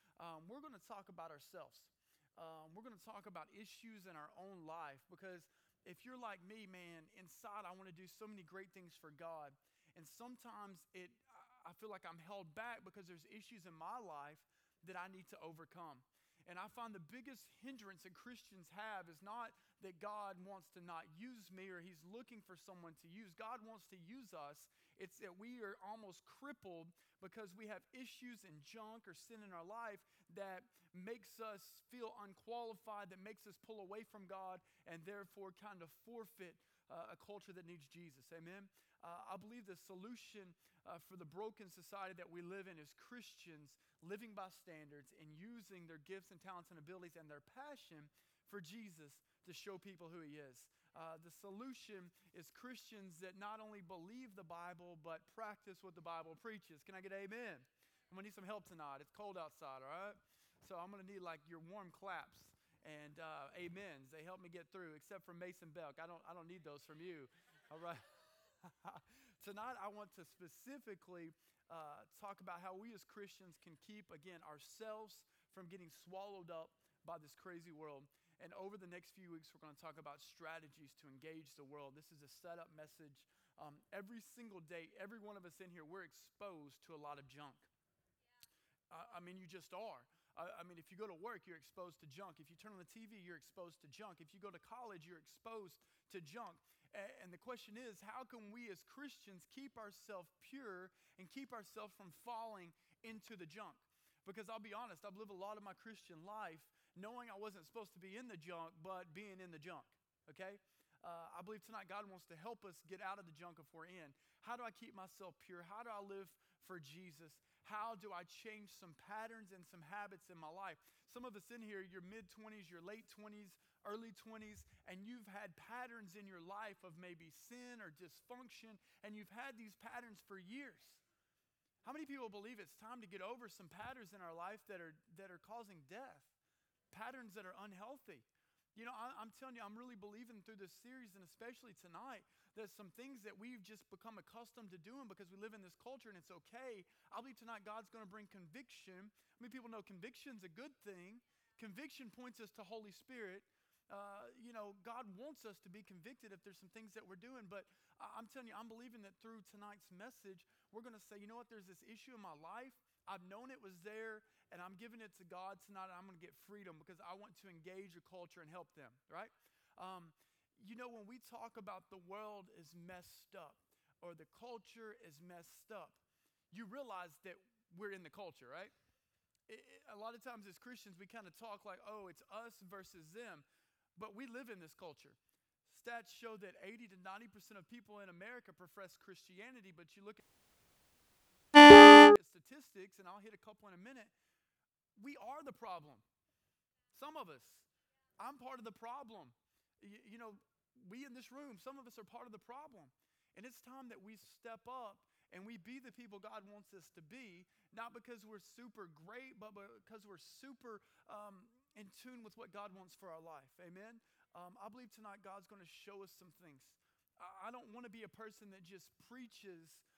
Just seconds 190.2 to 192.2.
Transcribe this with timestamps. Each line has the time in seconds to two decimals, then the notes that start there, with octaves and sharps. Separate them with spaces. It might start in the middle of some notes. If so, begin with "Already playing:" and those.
191.55 D4
191.70 G#4